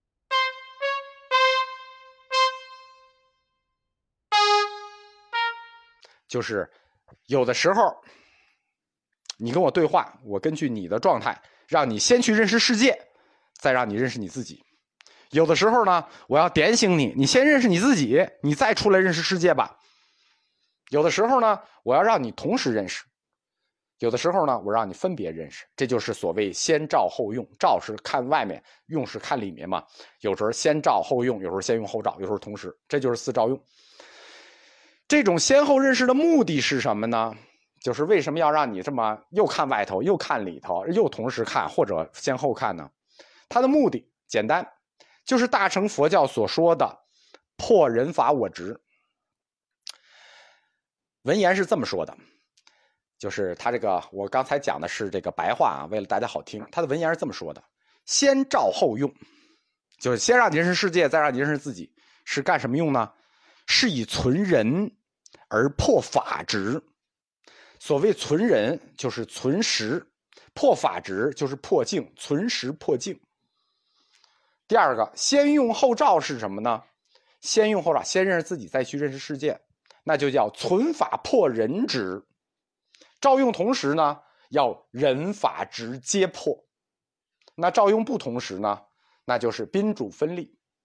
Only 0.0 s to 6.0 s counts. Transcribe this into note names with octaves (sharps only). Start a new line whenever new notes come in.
C5
C#5
C5
C5
G#4
A#4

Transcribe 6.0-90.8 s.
就是有的时候，你跟我对话，我根据你的状态，让你先去认识世界，再让你认识你自己。有的时候呢，我要点醒你，你先认识你自己，你再出来认识世界吧。有的时候呢，我要让你同时认识；有的时候呢，我让你分别认识。这就是所谓先照后用，照是看外面，用是看里面嘛。有时候先照后用，有时候先用后照，有时候同时，这就是四照用。这种先后认识的目的是什么呢？就是为什么要让你这么又看外头又看里头又同时看或者先后看呢？它的目的简单，就是大乘佛教所说的破人法我执。文言是这么说的，就是他这个我刚才讲的是这个白话啊，为了大家好听，他的文言是这么说的：先照后用，就是先让你认识世界，再让你认识自己，是干什么用呢？是以存人而破法执。所谓存人，就是存实；破法执，就是破境。存实破境。第二个，先用后照是什么呢？先用后照，先认识自己，再去认识世界，那就叫存法破人执。照用同时呢，要人法直皆破。那照用不同时呢，那就是宾主分立。